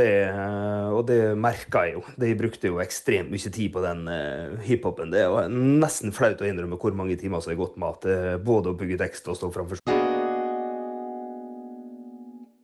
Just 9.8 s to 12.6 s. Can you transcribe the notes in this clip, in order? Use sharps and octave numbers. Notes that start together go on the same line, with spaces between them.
A#3 B3 D4 F#4 G#4 D#5